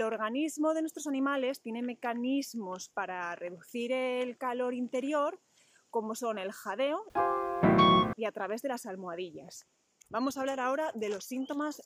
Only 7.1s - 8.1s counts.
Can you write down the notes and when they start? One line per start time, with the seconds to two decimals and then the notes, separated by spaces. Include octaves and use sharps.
7.15 F4 G4 C5 G#5
7.63 B1 E2 A2 D#3 F#3 E4
7.78 C#6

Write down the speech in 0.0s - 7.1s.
organismo de nuestros animales tiene mecanismos para reducir el calor interior, como son el jadeo